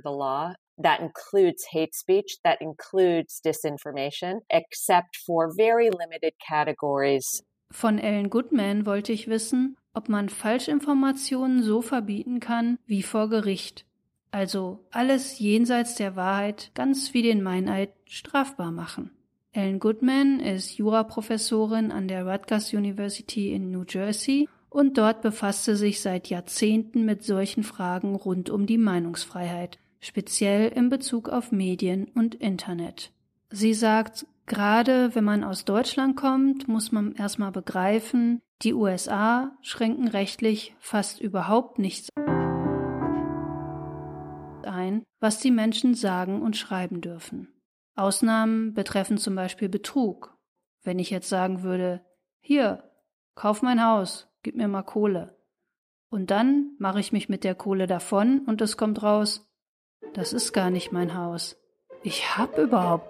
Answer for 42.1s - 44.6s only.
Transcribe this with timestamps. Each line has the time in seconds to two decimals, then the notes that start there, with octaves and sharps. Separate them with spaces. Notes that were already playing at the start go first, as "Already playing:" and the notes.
42.17 D4
42.27 E2 C3 E3 C4
42.64 E2 C3 E3 D4
43.01 D2 D3 E4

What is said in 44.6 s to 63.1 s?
ein, was die Menschen sagen und schreiben dürfen. Ausnahmen betreffen zum Beispiel Betrug. Wenn ich jetzt sagen würde, hier, kauf mein Haus, gib mir mal Kohle. Und dann mache ich mich mit der Kohle davon und es kommt raus, das ist gar nicht mein Haus. Ich hab überhaupt